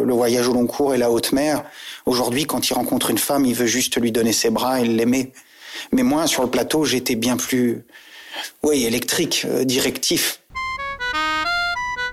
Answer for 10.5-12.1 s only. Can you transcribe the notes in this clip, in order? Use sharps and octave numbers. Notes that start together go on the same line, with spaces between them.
C6
C#5
B4
D#4
F5
B5
B4